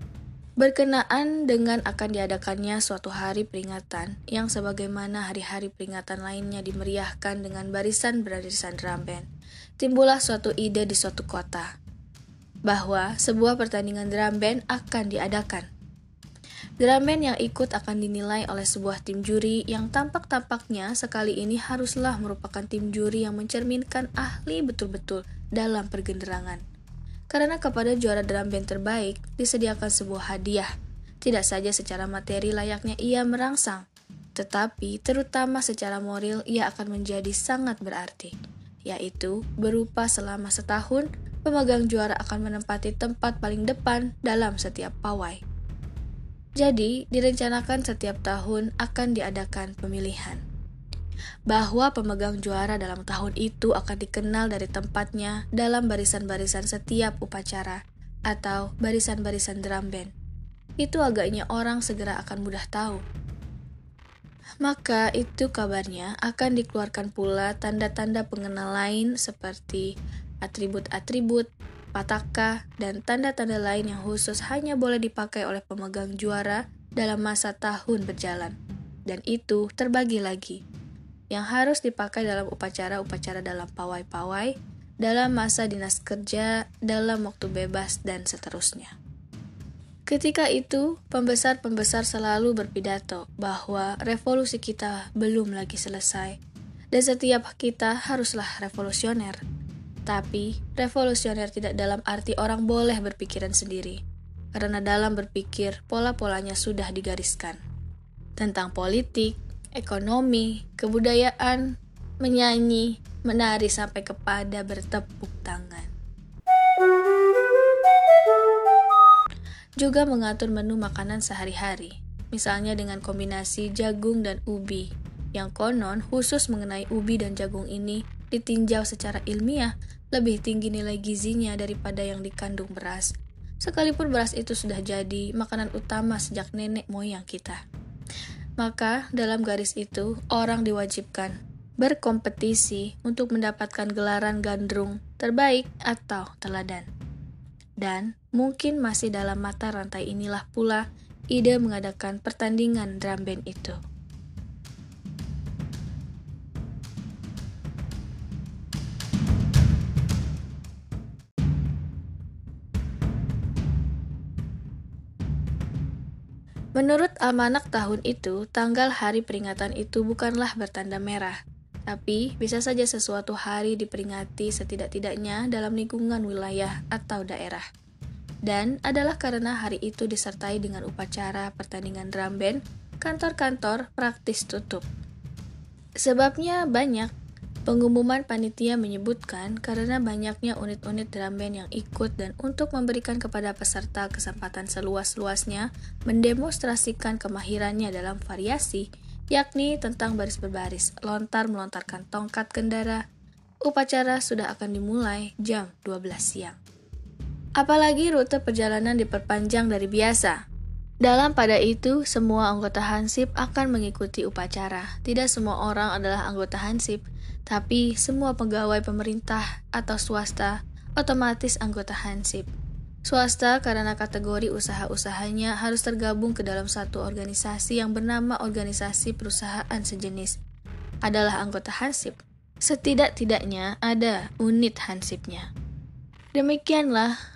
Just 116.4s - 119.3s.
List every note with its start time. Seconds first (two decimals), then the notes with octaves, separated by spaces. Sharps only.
116.47 F#5
116.79 F#4
117.04 G4
117.34 B4
117.54 C5
117.84 F#5
118.07 E5
118.26 A4
118.65 G5
118.90 D#6